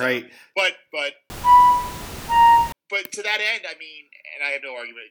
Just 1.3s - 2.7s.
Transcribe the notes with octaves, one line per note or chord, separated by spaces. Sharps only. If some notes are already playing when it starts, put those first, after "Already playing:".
B5
A#5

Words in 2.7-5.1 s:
but to that end, I mean, and I have no argument.